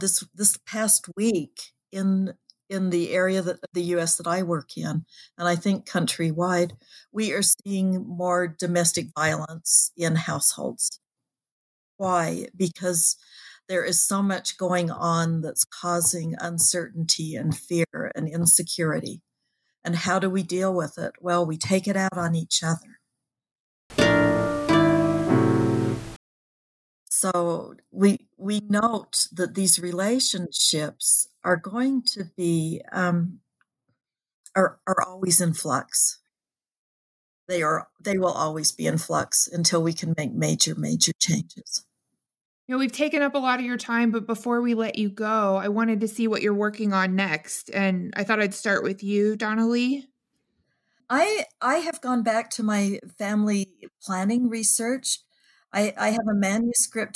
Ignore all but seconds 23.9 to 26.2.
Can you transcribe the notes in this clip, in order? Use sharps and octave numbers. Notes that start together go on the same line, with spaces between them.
A#1 A2 D4 A#4
G#1 E4 D5
A2 C3 F#3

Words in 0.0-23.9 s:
this this past week in in the area that the US that I work in, and I think countrywide, we are seeing more domestic violence in households. Why? Because there is so much going on that's causing uncertainty and fear and insecurity. And how do we deal with it? Well, we take it out on each other.